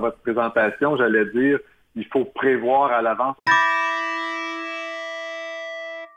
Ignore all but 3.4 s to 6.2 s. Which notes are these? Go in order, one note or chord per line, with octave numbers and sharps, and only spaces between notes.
E4 B5 D6 G6 A6 A#6